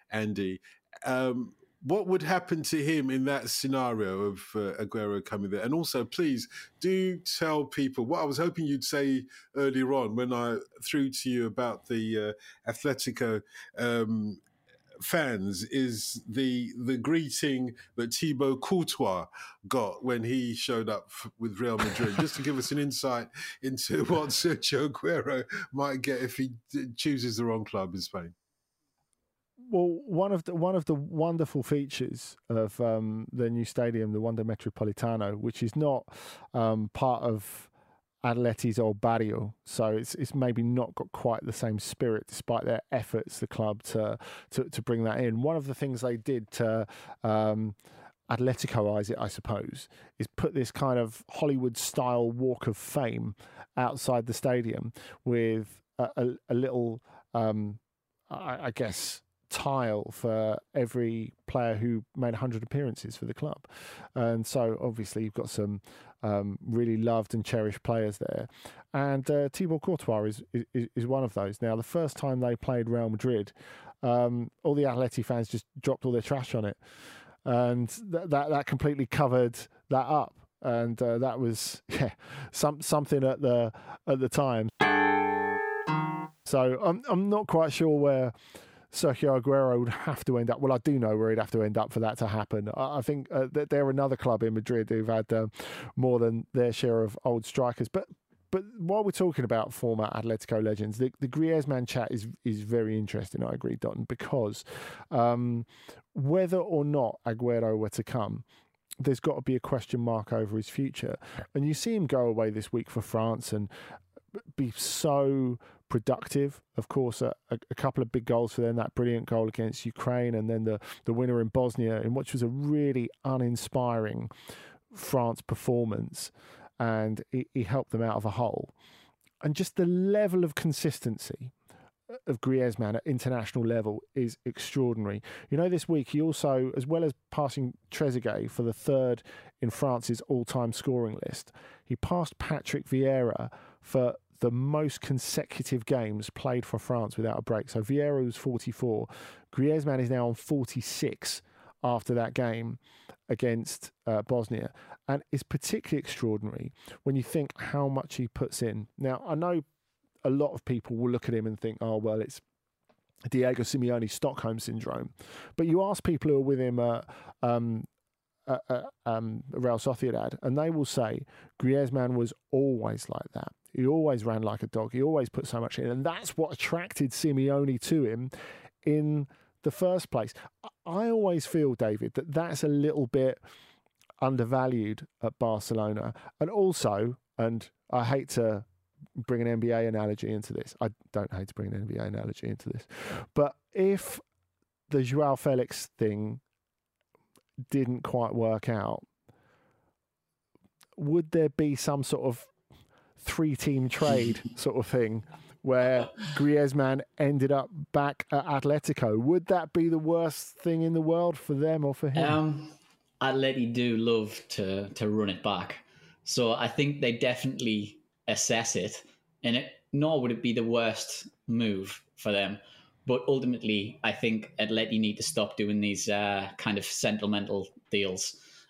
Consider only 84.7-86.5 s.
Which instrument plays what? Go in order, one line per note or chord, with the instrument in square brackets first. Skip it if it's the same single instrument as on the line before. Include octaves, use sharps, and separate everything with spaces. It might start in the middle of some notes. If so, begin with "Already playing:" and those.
[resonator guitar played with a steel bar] G2 F#5 [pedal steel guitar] G#4 A4 G5
[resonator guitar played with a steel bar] D#3 F3